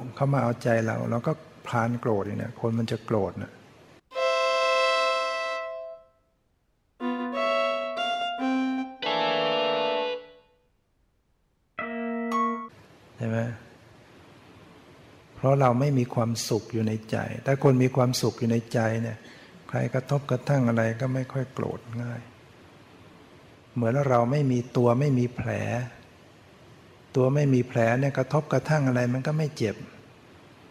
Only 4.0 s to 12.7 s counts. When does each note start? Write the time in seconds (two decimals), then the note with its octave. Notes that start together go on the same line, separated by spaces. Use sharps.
4.14 C5 E5
7.00 B3 F4
7.33 C#5 E5
7.97 F5
8.39 C4 G5
9.03 A3 A#3 D4 B4 G#5
11.79 A#3 E5
12.32 C#6